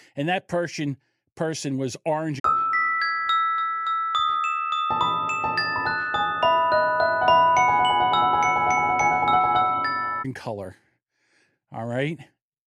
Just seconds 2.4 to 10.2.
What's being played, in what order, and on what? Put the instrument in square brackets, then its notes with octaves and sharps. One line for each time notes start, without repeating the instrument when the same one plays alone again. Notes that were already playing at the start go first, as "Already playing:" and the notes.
[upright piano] D#6 [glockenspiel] E6
[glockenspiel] B6
G#6
E6
E6
E6
D#6
E7
D#6
[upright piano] A5
[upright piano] B5 [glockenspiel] D#6
[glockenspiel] E7
[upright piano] A5
[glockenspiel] A6
[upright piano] B5
[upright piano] A5 [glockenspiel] F#6
[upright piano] G#5 [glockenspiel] D#6
[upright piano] E5 [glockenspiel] B5
[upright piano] D#5 [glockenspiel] F#6
[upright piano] E5 [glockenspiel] F#6
[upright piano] F#5
[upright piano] E5 [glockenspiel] B5
[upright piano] F#5 [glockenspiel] C#7
[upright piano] G#5
F#5
[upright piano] G#5 [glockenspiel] F#7
[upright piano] F#5
[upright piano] G#5 [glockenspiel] E6
[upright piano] F#5
G#5
[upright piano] F#5 [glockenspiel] C#7
[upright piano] G#5
[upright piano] F#5 [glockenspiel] C#7
[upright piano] G#5
F#5
[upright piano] G#5 [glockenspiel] C#7
[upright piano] F#5
G#5
[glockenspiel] E6
[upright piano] F#5
G#5
[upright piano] F#5 [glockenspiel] E6
[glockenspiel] A6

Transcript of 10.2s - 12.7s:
in color, all right,